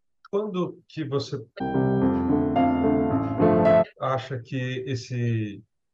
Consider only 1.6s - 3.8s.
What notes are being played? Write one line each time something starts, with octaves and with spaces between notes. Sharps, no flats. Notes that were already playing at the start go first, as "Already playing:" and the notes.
Already playing: C2 C3 G3 G5
C3 G3
F2
D3 A3
F2 F5
D3 A3
A1
G2 F3 A3
E5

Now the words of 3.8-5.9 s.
acha que esse